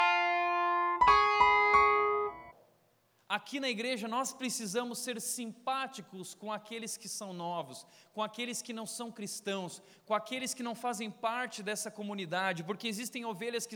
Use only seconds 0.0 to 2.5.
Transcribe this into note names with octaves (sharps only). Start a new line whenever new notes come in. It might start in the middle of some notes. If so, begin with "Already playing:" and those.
Already playing: F4 A5
B5
G#4 C#6
B5
C#6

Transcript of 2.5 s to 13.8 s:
Aqui na igreja nós precisamos ser simpáticos com aqueles que são novos, com aqueles que não são cristãos, com aqueles que não fazem parte dessa comunidade, porque existem ovelhas que